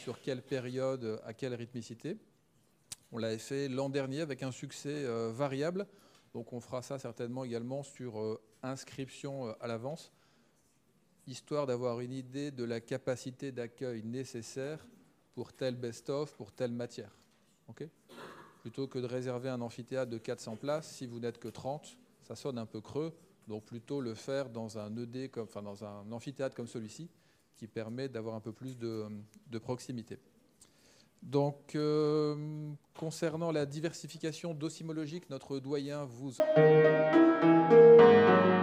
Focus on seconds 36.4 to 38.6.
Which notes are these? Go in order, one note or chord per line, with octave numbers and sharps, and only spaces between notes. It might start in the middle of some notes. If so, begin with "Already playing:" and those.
Already playing: D#4
D#3
D#4
E4
E3
A#3
G#2
F#3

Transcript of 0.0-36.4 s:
sur quelle période, à quelle rythmicité. On l'avait fait l'an dernier avec un succès variable. Donc, on fera ça certainement également sur inscription euh, à l'avance, histoire d'avoir une idée de la capacité d'accueil nécessaire pour tel best-of, pour telle matière. plutôt que de réserver un amphithéâtre de 400 places, si vous n'êtes que 30, ça sonne un peu creux, donc plutôt le faire dans un ED, comme, enfin dans un amphithéâtre comme celui-ci, qui permet d'avoir un peu plus de, proximité. Donc, euh, concernant la diversification docimologique, notre doyen vous